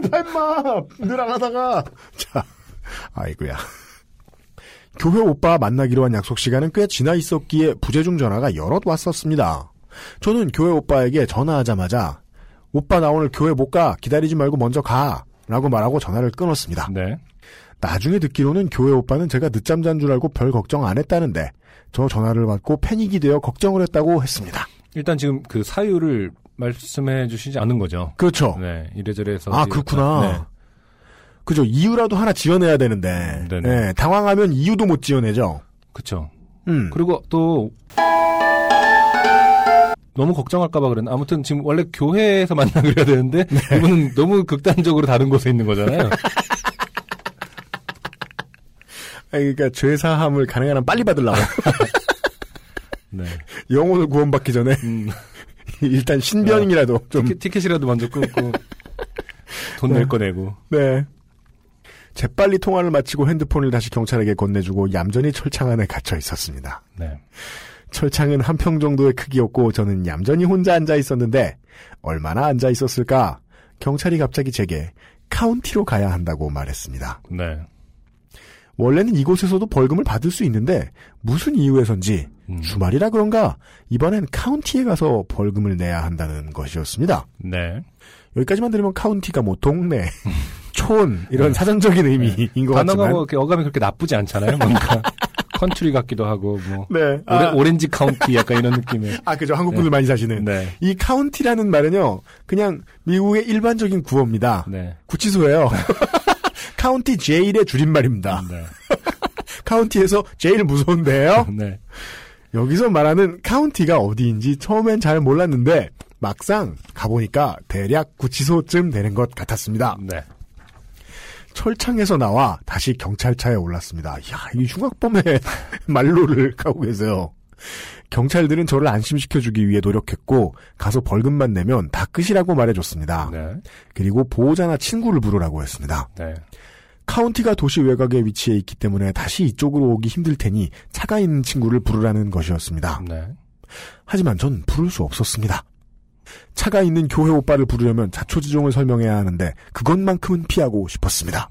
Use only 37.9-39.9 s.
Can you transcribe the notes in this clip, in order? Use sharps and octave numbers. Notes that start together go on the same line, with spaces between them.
E4 G#5
D5
G#5
A4 A5
F#5
A4 G5
A4 F5